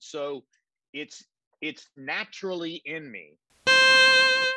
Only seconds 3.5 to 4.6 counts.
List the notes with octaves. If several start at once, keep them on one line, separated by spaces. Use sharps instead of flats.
C5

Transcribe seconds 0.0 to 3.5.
So it's it's naturally in me.